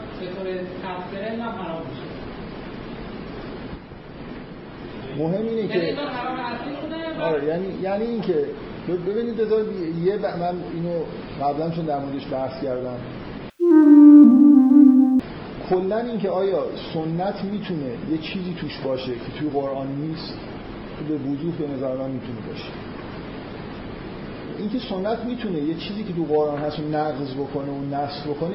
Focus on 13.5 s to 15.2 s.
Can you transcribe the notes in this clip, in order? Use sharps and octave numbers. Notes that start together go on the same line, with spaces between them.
F4
D#4
D4
A#3
C4
D4
C4
D4
C4
C4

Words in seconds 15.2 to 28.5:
کلا اینکه آیا سنت می‌تونه یه چیزی توش باشه که توی قرآن نیست به وضوح به نظر من می‌تونه باشه. اینکه سنت می‌تونه یه چیزی که تو قرآن هست رو نقض بکنه و نسخ بکنه